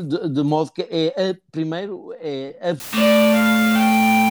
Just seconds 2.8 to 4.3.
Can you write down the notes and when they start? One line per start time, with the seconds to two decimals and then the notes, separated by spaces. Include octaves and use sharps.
2.94 A2 D5
3.35 F5
3.76 G5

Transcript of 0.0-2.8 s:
De, de, modo que é, primeiro, é,